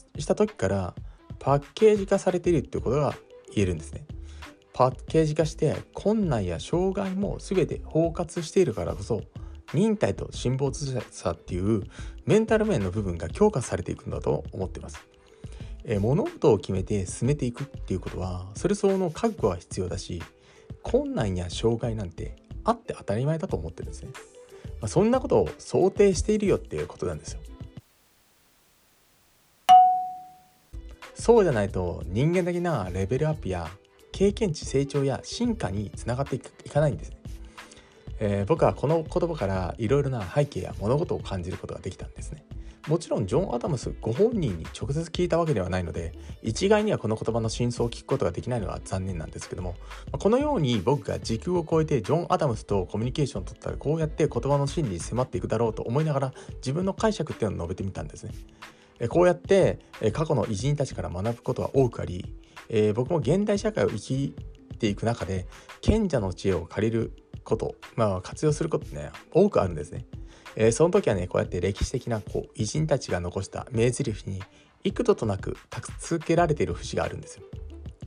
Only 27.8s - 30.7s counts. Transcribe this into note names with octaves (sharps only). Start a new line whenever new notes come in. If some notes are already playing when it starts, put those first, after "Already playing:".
F#5